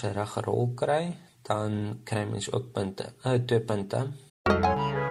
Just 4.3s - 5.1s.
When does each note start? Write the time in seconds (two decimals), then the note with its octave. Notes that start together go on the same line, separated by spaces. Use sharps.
4.46 C2 F2 F#4 A4 C5 D#5 E5 F6
4.63 C#5 F#5 G#5 C6
4.76 C#3 A#5 B5
4.94 G#4 B4